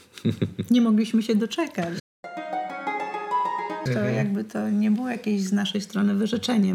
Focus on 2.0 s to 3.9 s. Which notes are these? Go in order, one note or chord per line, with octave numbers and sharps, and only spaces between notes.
F5
D#4
F#5
C#4
G#4
A5
G#4
B5
A#5
G#4
D#4